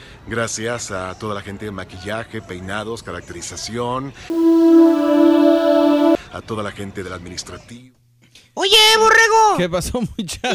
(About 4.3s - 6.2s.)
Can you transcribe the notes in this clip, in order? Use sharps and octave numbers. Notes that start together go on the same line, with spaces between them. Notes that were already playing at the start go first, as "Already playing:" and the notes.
Already playing: E4
D4
E4
E4
D4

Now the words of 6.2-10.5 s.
a toda la gente del administrativo. Oye, borrego. ¿Qué pasó, muchacho?